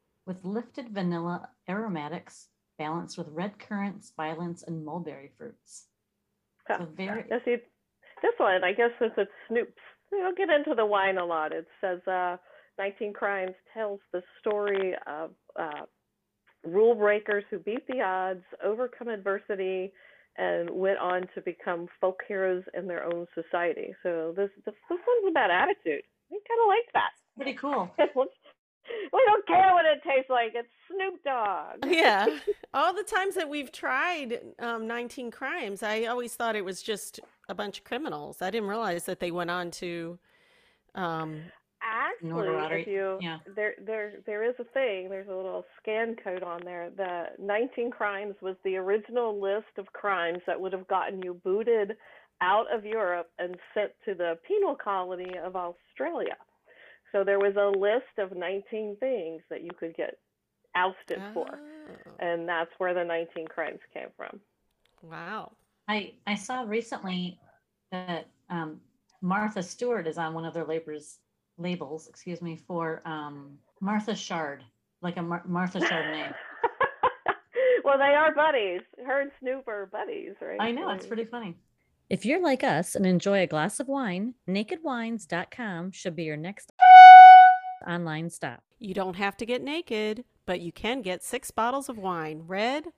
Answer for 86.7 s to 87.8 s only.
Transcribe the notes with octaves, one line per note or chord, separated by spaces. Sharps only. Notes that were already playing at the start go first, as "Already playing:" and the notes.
F#5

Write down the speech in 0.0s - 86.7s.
with lifted vanilla aromatics balanced with red currants, violets, and mulberry fruits. So very Yes, see, this one, I guess since it's Snoop's, we don't get into the wine a lot. It says uh, 19 Crimes tells the story of uh, rule breakers who beat the odds, overcome adversity, and went on to become folk heroes in their own society. So this this, this one's about attitude. We kind of like that. pretty cool. we don't care what it tastes like. It's Snoop Dogg. yeah. All the times that we've tried um, 19 crimes, I always thought it was just a bunch of criminals. I didn't realize that they went on to. Um, Actually, if you yeah. there there there is a thing. There's a little scan code on there. The 19 crimes was the original list of crimes that would have gotten you booted out of Europe and sent to the penal colony of Australia. So there was a list of 19 things that you could get ousted for, oh, and that's where the 19 crimes came from. wow. I I saw recently that um, Martha Stewart is on one of their labels labels, excuse me, for um, Martha Shard, like a Mar- Martha Chardonnay. well, they are buddies. Her and Snoop are buddies, right? I know it's pretty funny. If you're like us and enjoy a glass of wine, nakedwines.com should be your next